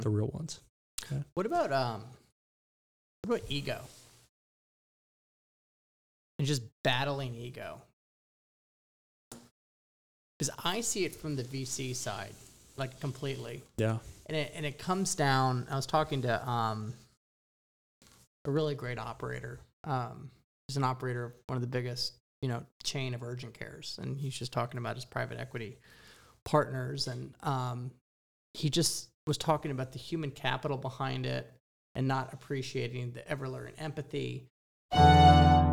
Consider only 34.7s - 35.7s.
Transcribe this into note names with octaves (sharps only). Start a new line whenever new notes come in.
E2 D3 F#5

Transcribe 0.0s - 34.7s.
the real ones. What about um? What about ego? And just battling ego. Because I see it from the VC side, like completely, Yeah. and it and it comes down. I was talking to um, a really great operator. Um, he's an operator of one of the biggest, you know, chain of urgent cares, and he's just talking about his private equity partners, and um, he just was talking about the human capital behind it and not appreciating the ever learning empathy.